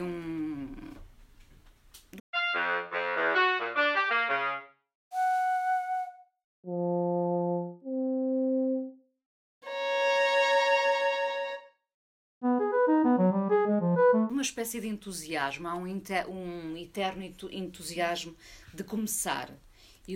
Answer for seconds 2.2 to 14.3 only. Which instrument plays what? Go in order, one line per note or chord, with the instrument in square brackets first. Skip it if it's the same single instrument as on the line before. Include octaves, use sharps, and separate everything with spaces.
[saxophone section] F5
F2
F2
E2
F#4
A#2
D4
G4
A#3
C#3
[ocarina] F#5
[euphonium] F3
C4
[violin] C#5 A#5
[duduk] B3
G#4
B4
D#4
B3
F#3
G3
G#4
G#3
F3
B4
A3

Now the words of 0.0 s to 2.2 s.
um de